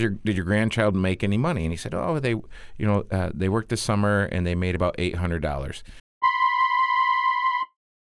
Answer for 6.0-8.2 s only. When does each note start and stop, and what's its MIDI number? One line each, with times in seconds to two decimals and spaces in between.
6.23 7.62 83
6.23 7.62 84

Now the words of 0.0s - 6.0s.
your did your grandchild make any money?" And he said, "Oh, they, you know, uh, they worked this summer and they made about eight hundred dollars."